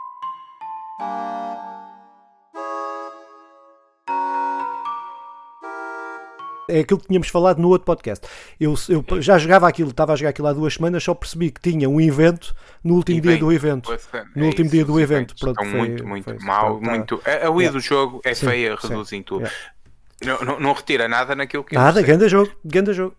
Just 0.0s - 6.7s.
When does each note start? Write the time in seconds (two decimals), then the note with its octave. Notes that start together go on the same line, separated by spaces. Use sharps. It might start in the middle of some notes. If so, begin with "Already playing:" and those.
Already playing: B5 C6
0.22 C6
0.61 A5
0.99 G3 A#3 D4 G#5
2.54 E4 G#4 C#5
4.08 C#4 F#4 B4 A#5
4.34 A#5
4.60 B5
4.85 D6
5.62 E4 G4 A#4
6.39 C#6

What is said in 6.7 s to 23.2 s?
É aquilo que tínhamos falado no outro podcast. Eu, eu já jogava aquilo, estava a jogar aquilo há duas semanas, só percebi que tinha um evento no último dia do evento. No último isso, dia do evento. Pronto, foi, muito, muito foi, mal. Foi, muito, a, a UI do jogo é sim, feia, reduz em tudo. Não, não, não, retira nada naquilo que Nada, grande jogo, grande jogo.